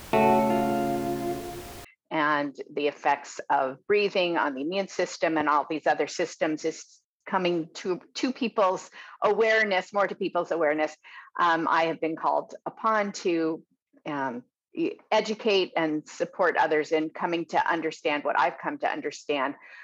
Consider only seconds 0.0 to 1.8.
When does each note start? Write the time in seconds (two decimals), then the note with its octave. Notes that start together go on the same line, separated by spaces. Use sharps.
0.13 C#3 A3 F#4
0.50 F4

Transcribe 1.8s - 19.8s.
and the effects of breathing on the immune system and all these other systems is coming to to people's awareness more to people's awareness um, i have been called upon to um, educate and support others in coming to understand what I've come to understand